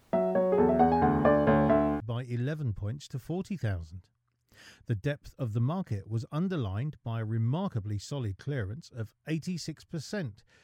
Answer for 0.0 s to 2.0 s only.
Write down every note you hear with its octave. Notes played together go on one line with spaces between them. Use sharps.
F#3 E5
F#3 C#5
G#4
E2 A4
E5
E2 F#5
G#5
D2 F#5
D2 D5
D2 C#5
D2 E5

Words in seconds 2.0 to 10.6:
by 11 points to 40,000. The depth of the market was underlined by a remarkably solid clearance of 86%,